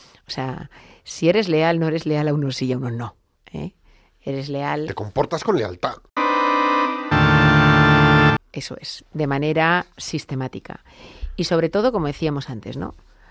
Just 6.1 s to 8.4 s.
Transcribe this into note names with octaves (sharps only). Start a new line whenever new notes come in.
C4 D4 D#4 B4
D#2 A2 D3 F4 G5 A5